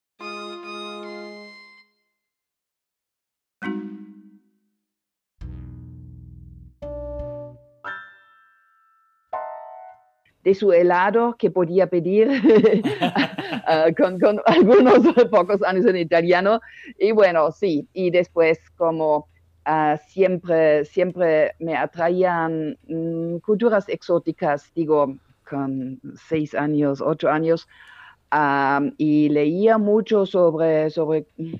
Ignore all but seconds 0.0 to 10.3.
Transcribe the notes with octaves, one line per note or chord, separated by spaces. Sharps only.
G#3 F4 D#6
G#3 D#6
C6
G3 G#3 C4 D#4 F#4
B1 E2
B1 D4
B2
E6 F6 G6 A6
D#5 E5 F#5 A5 A#5 C6